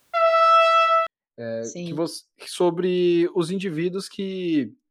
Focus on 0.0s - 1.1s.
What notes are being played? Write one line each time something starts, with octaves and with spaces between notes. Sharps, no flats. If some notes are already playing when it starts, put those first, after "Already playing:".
E5